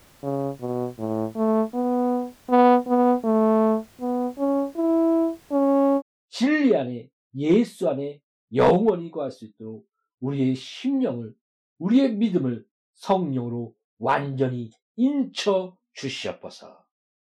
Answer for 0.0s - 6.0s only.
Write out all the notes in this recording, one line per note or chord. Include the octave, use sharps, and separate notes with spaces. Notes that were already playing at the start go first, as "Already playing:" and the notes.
C#3
B2
A2
A3
B3
B3
B3
A3
B3
C#4
E4
C#4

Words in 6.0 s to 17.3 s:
진리 안에, 예수 안에 영원히 거할 수 있도록 우리의 심령을, 우리의 믿음을 성령으로 완전히 인쳐 주시옵소서.